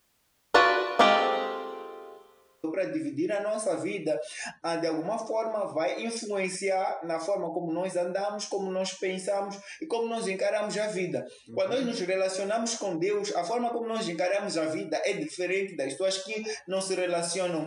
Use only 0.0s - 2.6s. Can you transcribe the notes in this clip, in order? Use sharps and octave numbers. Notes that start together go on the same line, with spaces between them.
F4 F#4 B4 D5 A5
G#3 C4 F4 G4 A4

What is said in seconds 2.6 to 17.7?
ou para dividir a nossa vida, ah, de alguma forma vai influenciar na na forma como nós andamos, como nós pensamos e como nós encaramos a vida. Quando nós nos relacionamos com Deus, a forma como nós encaramos a vida é diferente das pessoas que não se relacionam